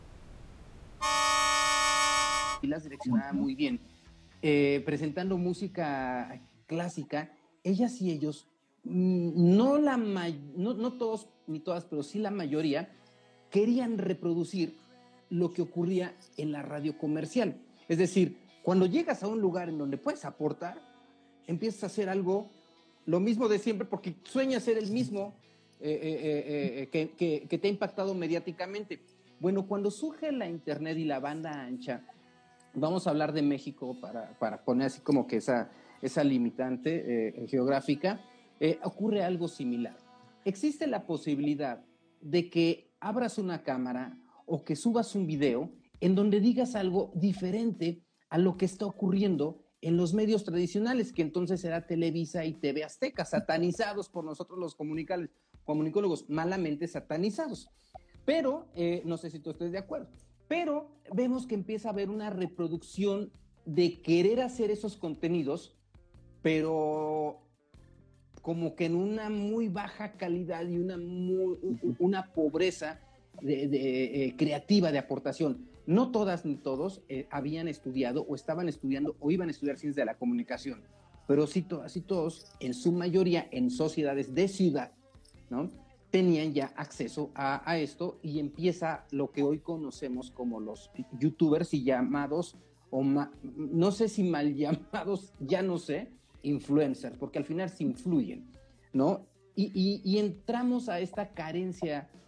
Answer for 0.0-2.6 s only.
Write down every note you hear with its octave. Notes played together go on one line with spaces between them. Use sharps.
D4 D#5 C#6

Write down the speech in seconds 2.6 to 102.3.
y las direccionaba muy bien, presentando música clásica, ellas y ellos no, la no, no todos ni todas, pero sí la mayoría, querían reproducir lo que ocurría en la radio comercial. Es decir, cuando llegas a un lugar en donde puedes aportar, empiezas a hacer algo, lo mismo de siempre, porque sueñas ser el mismo eh, eh, eh, que, que, te ha impactado mediáticamente. Bueno, cuando surge la Internet y la banda ancha, vamos a hablar de México para, para poner así como que esa, esa limitante geográfica, eh, ocurre algo similar. Existe la posibilidad de que abras una cámara o que subas un video en donde digas algo diferente a lo que está ocurriendo en los medios tradicionales, que entonces será Televisa y TV Azteca, satanizados por nosotros los comunicólogos, malamente satanizados. Pero, eh, no sé si tú estés de acuerdo, pero vemos que empieza a haber una reproducción de querer hacer esos contenidos, pero como que en una muy baja calidad y una, una pobreza de, eh, creativa de aportación. No todas ni todos eh, habían estudiado o estaban estudiando o iban a estudiar ciencias de la comunicación, pero sí todas y todos, en su mayoría en sociedades de ciudad, ¿no? tenían ya acceso a, a esto y empieza lo que hoy conocemos como los youtubers y llamados, o no sé si mal llamados, ya no sé, influencers, porque al final se influyen, ¿no? Y, entramos a esta carencia